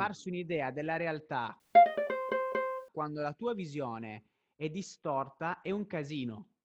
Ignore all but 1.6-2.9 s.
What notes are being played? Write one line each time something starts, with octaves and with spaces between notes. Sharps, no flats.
F5
D#5
D5
C5
C5
C5